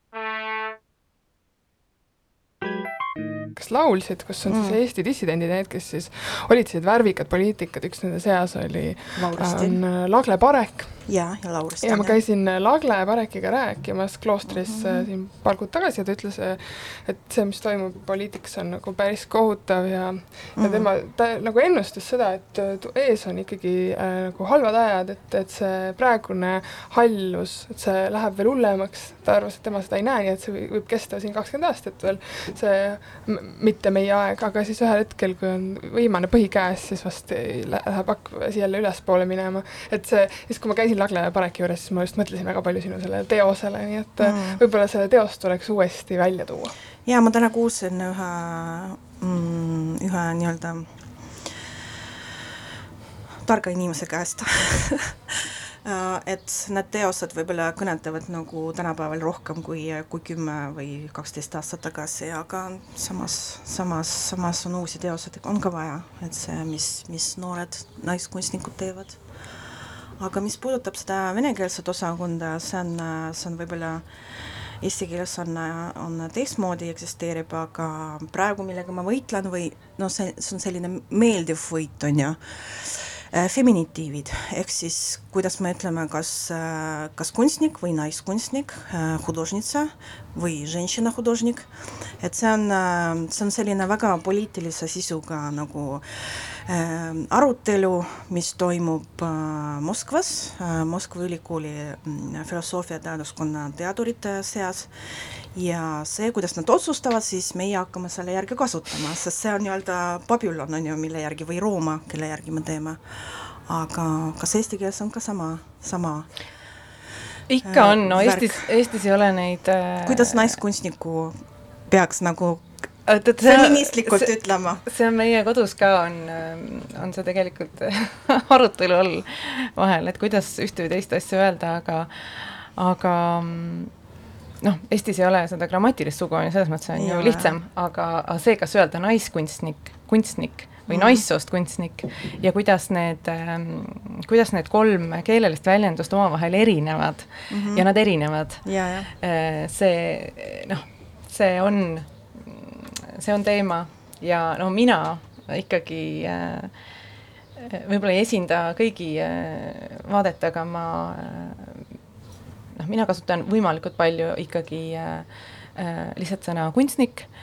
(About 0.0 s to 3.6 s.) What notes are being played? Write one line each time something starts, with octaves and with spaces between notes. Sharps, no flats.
A3
F#3 G#3 G4 B4 G#6
E5 G5
C6 C#6
A2 D#3 D#5